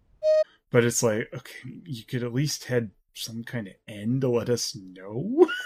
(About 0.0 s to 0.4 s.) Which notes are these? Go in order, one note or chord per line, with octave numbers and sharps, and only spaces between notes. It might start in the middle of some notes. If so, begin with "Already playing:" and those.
D#5